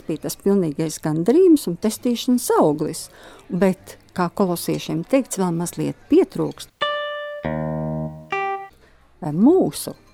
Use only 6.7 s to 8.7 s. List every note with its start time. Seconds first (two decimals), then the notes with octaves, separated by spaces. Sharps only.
6.82 D5
7.45 D#2
8.32 G4